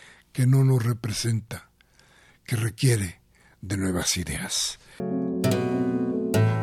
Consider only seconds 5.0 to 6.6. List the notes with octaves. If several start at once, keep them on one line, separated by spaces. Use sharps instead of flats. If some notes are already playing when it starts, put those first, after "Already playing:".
Already playing: C#3 F#3 A3
C4
F#3
C3
B2 F#3
C4
A3
A3
A2 E3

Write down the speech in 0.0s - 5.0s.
que no nos representa, que requiere de nuevas ideas.